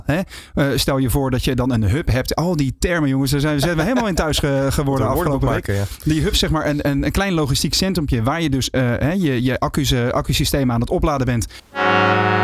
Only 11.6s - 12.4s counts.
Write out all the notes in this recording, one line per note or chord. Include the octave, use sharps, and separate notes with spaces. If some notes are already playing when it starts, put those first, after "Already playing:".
G#2 F#3 C#4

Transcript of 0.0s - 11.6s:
Hè? Stel je voor dat je dan een hub hebt. Al die termen, jongens, daar zijn, zijn we helemaal in thuis ge- geworden afgelopen week. maken, ja. Die hub, zeg maar, een, een, een klein logistiek centrumpje waar je dus hè, je, je accu's, accusysteem aan het opladen bent.